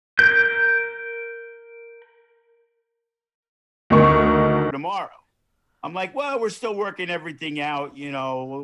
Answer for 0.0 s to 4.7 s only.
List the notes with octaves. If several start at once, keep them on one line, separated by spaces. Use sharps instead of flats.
A#4 G6
D2 D#3 D#4 A#4 C#6